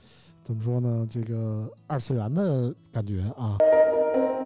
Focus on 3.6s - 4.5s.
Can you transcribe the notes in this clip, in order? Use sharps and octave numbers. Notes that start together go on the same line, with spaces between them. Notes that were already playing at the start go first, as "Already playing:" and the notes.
Already playing: D#4 A#4 D#5
A#4
A#4
C4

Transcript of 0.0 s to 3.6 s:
怎么说呢？这个二次元的感觉啊。